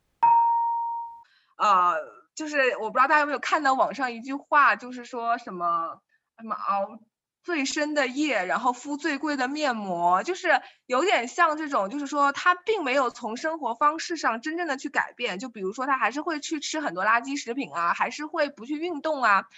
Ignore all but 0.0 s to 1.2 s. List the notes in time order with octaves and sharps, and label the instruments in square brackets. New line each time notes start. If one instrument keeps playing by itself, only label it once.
[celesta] A#5